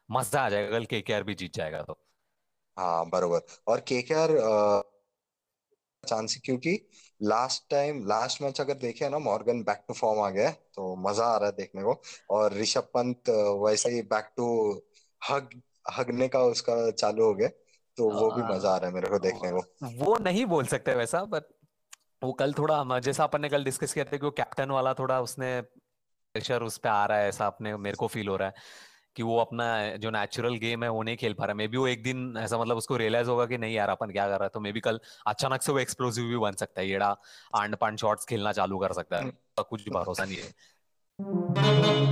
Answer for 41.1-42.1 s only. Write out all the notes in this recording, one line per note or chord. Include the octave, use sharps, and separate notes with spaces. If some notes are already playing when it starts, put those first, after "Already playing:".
G3
F3
C#3
G3
C#3 G#3
E3
G#3
C#3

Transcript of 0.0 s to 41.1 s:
मज़ा आ जाएगा कल केकेआर भी जीत जाएगा तो। हाँ बरोबर। और केकेआर चांस क्योंकि लास्ट टाइम लास्ट मैच अगर देखे ना मॉर्गन बैक टू फॉर्म आ गया तो मज़ा आ रहा है देखने को। और ऋषभ पंत वैसे ही बैक टू हग, हगने का उसका चालू हो गया तो वो भी मज़ा आ रहा है मेरे को देखने को। वो नहीं बोल सकते वैसा बट वो कल थोड़ा जैसा अपन ने कल डिस्कस किया था कि वो कैप्टन वाला थोड़ा उसने प्रेशर उस पे आ रहा है, ऐसा अपने, मेरे को फील हो रहा है। कि वो अपना जो नेचुरल गेम है वो नहीं खेल पा रहा। मे बी वो एक दिन ऐसा मतलब उसको रियलाइज़ होगा कि नहीं यार अपन क्या कर रहा है? तो मे बी कल अचानक से वो एक्सप्लोसिव भी बन सकता है। येड़ा आंड पांड शॉट्स खेलना चालू कर सकता है। तो कुछ भरोसा नहीं है।